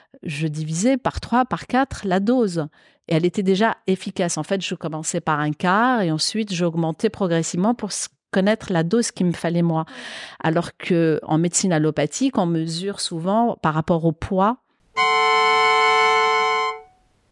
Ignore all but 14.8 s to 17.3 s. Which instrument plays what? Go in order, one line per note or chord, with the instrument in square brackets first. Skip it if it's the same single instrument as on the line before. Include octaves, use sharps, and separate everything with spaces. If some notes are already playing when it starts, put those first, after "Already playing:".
[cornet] A4 [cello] F#5 [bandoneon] C6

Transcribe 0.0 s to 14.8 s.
je divisais par trois, par quatre la dose. Et elle était déjà efficace. En fait, je commençais par un quart et ensuite j'augmentais progressivement pour connaître la dose qu'il me fallait moi. Alors que en médecine allopathique, on mesure souvent par rapport au poids.